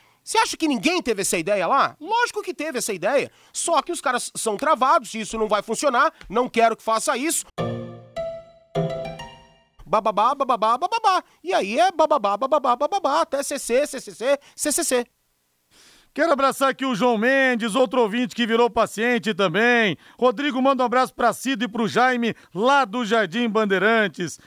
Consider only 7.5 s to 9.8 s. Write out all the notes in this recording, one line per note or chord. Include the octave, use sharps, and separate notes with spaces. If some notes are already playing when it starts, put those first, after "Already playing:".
A#2 F3 D5
E5
C3 E3 F5
E5
G5
A#5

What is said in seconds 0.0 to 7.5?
Você acha que ninguém teve essa ideia lá? Lógico que teve essa ideia. Só que os caras são travados, isso não vai funcionar, não quero que faça isso,